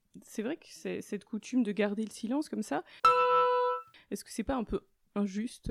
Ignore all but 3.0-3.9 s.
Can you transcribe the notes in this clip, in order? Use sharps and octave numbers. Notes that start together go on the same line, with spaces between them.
B4 E6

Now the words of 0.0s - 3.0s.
c'est vrai que cette coutume de garder le silence comme ça,